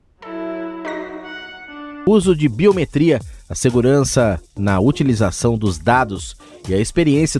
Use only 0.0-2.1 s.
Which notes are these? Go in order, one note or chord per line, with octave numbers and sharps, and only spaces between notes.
F#3 E4 A4
D#4 F#4 A#6
F#5
D4